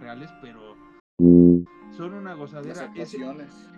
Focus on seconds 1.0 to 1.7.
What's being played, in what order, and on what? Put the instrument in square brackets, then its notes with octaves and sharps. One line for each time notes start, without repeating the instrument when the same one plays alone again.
[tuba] F2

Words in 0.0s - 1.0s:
reales, pero